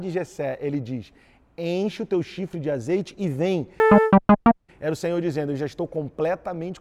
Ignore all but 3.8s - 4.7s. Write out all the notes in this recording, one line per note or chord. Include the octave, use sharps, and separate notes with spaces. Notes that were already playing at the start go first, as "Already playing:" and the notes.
Already playing: A4
G#3
G3
G#3
A#3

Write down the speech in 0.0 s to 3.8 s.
de Jessé, ele diz: enche o teu chifre de azeite e vem.